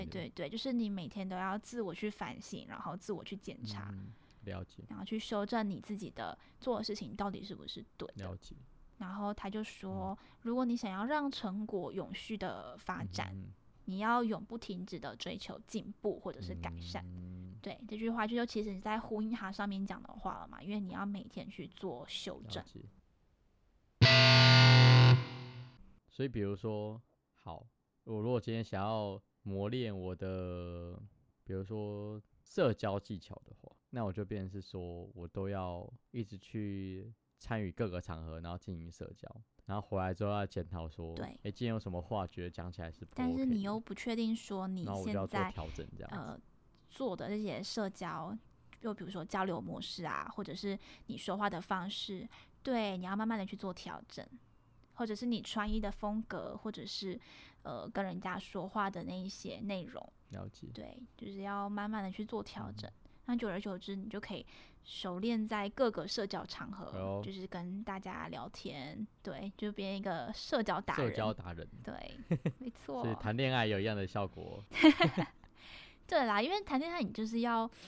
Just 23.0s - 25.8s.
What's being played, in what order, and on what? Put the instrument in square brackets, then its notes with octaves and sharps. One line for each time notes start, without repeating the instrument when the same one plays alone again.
[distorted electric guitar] B2 E5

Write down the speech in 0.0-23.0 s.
对对对，就是你每天都要自我去反省，然后自我去检查，嗯，了解然后去修正你自己的做的事情到底是不是对的。了解然后他就说，如果你想要让成果永续的发展，嗯你要永不停止的追求进步或者是改善。嗯对这句话，就其实你在呼应他上面讲的话了嘛，因为你要每天去做修正。